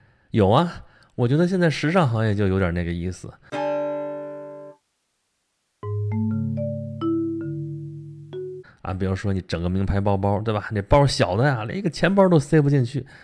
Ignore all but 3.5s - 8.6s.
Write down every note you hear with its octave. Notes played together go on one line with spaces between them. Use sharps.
D3 G3 D4 G#5
G#2
A3
C#3
D5
E4
D3
F#4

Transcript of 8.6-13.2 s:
啊。比如说你整个名牌包包，对吧？那包小的呀，连一个钱包都塞不进去